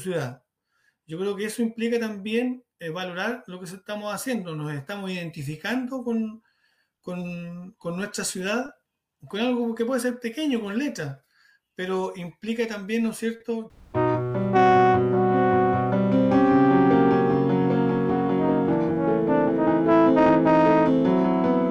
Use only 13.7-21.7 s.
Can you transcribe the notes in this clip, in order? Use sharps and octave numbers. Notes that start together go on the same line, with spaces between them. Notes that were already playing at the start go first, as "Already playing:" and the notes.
B2 D#4
B2
G3
C4 F#4
B2
B2
G3 F#4
C4
B2
B2
G3
C4
C#4 G4
C#3
F#3
A#3
C#4
C#3
F#3
A#3
C#4
C#3 F#4
F#3
D#4
A#3
E3 D4
E3
C#4
A3
C4 D4
E3
D#4
E3
A3 E4
C4
D#4
E3
E3 D#4
A3
C4
F#3 E4
F#3
B3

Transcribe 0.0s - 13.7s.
ciudad. Yo creo que eso implica también eh, valorar lo que estamos haciendo. Nos estamos identificando con, con, nuestra ciudad, con algo que puede ser pequeño, con letras, pero implica también, ¿no es cierto?,